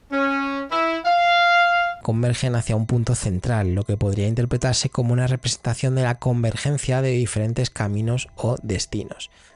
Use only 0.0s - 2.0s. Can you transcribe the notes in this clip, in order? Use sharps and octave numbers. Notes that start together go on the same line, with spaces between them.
C#4
E4
F5